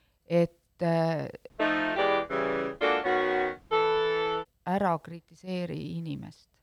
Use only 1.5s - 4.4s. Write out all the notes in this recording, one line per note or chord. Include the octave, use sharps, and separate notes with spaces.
F3 A3 D#4
E2 E3 G#3 G4 D5
C#3 E3 G3
G#3 A#3 D4 F4 F#4 A4
D#3 B3 C#4 F#4
E3 A4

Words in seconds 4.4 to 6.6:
ära kritiseeri inimest,